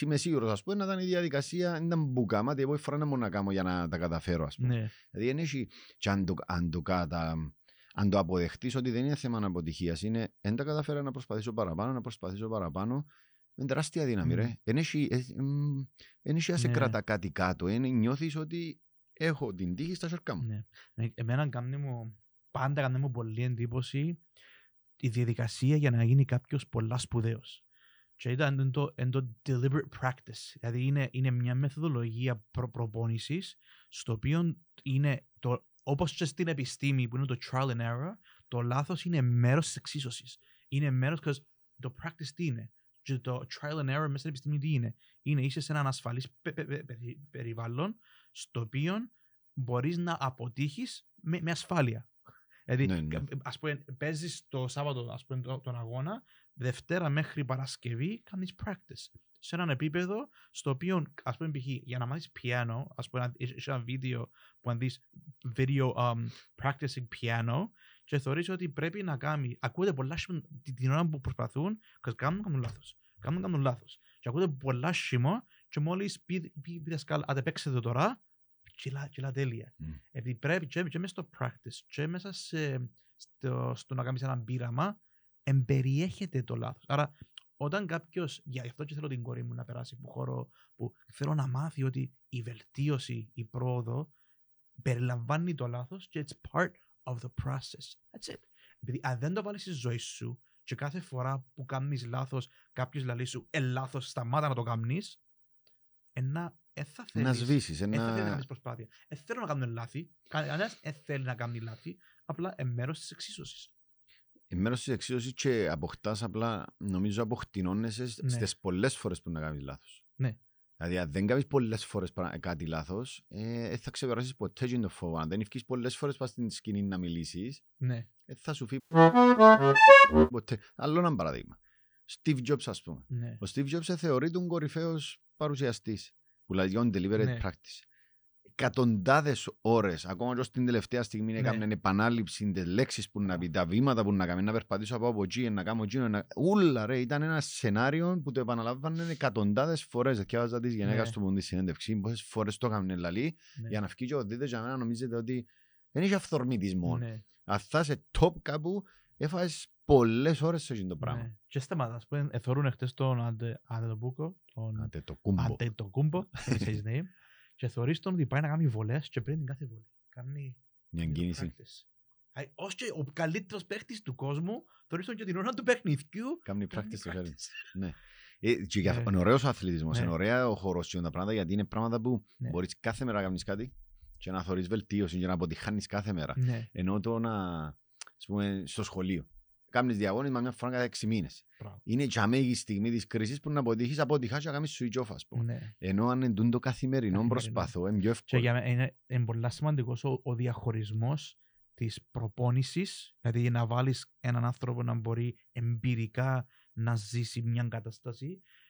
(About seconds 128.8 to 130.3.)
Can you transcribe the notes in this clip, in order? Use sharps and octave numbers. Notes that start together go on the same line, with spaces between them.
E3
B3
A3
C#3
A5
C#5
D#2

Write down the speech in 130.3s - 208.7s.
ποτέ. Άλλο ένα παράδειγμα. Steve Jobs, ας πούμε. ναι. Ο Steve Jobs θεωρεί τον κορυφαίος παρουσιαστής που λέει on deliberate Ναι. practice. Εκατοντάδες ώρες, ακόμα και ως την τελευταία στιγμή, Ναι. έκαναν επανάληψη τις λέξεις που να πει, τα βήματα που να κάνει, να περπατήσω από από εκεί, να κάνω εκείνο. Να... Ούλα, ρε, ήταν ένα σενάριο που το επαναλάβανε εκατοντάδες φορές. Διάβαζα τη γυναίκα Ναι. του που τη συνέντευξη, πόσες φορές το έκαναν λαλή, ναι. για να βγει και ο δείτε για μένα νομίζετε ότι δεν έχει αυθορμητισμό. Ναι, Αν θα είσαι top κάπου, έφαγες πολλές ώρες σε αυτό το πράγμα. ναι. Και σταματά. Ας πούμε, εθώρουν χτες τον Αντε- Αντετοκούμπο, τον Άντε το κούμπο. Αντετοκούμπο, δεν είναι his name, και θεωρείς τον ότι πάει να κάνει βολές και πριν την κάθε βολή. Κάνει Μια κίνηση. practice. Α, Ως και ο καλύτερος παίχτης του κόσμου, θεωρείς τον και την ώρα του παιχνιδιού, Κάνει κάνει practice στο χέρι. practice. Ναι. Ε, και για- Ναι. είναι ωραίος ο αθλητισμός, Ναι. είναι ωραία ο χώρος και τα πράγματα γιατί είναι πράγματα που Ναι. μπορείς κάθε μέρα να κάνεις κάτι και να θωρείς βελτίωση και να αποτυχάνεις κάθε μέρα. Ναι, Ενώ το να, ας πούμε, στο σχολείο. Κάνεις διαγώνισμα μια φορά cada έξι μήνες. μπράβο. Είναι και αμέγη στιγμή της κρίσης που να αποτύχεις, αποτυχάς και να κάνεις switch off, ας πούμε. Ναι. Ενώ αν είναι τούτο καθημερινό Καθημερινό. προσπαθώ, είναι πιο Και εύκολο. για μένα είναι, είναι πολύ σημαντικός ο, ο διαχωρισμός της προπόνησης, δηλαδή να βάλεις έναν άνθρωπο να μπορεί εμπειρικά να ζήσει μια κατάσταση